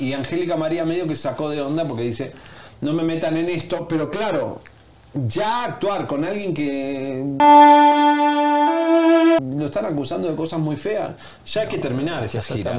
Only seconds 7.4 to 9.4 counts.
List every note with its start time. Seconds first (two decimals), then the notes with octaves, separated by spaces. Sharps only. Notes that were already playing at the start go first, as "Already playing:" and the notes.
Already playing: D4
7.94 D4
8.67 E4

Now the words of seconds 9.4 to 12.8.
lo están acusando de cosas muy feas, ya hay que terminar esa Eso gira. está